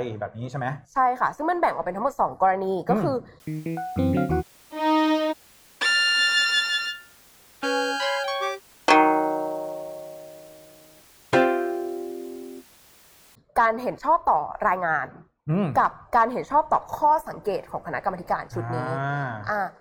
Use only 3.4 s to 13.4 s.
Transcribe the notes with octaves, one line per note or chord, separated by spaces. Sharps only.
D#3
E3
F#5
F#2 E3 C4
D3 F#3 C4 F5
D#2 E3 F#4 F#5
D#4
F6 A6
C#4 B4 G#5 F6 G6
C#5 B5 C6
G5 C#6
G4 D6
D#3 F#3
C4 F4 G4 C5 D5 E5